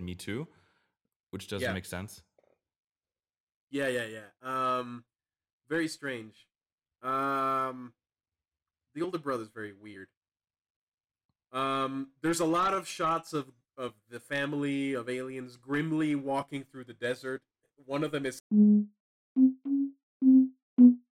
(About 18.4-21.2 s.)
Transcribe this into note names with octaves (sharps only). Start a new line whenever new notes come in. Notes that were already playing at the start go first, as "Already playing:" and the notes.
G#3
C4
C#4
C4
B3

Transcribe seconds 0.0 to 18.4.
me too which doesn't yeah. make sense yeah yeah yeah. Um very strange. Um the older brother's very weird. Um there's a lot of shots of of the family of aliens grimly walking through the desert. One of them is